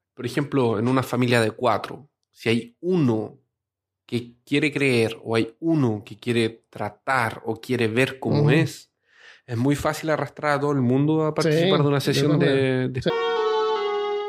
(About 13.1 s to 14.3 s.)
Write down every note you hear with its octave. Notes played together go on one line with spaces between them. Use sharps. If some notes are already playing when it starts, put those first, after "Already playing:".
Already playing: F#4 A#4
A4
G#4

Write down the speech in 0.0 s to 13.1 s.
por ejemplo, en una familia de cuatro, si hay uno que quiere creer o hay uno que quiere tratar o quiere ver cómo Ujú. es, es muy fácil arrastrar a todo el mundo a participar Sí, de una de sesión de, de Sí.